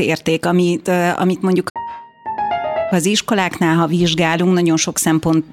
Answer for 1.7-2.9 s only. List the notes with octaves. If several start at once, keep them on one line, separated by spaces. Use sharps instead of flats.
A#5
A5
G#5
F5
D#5
E5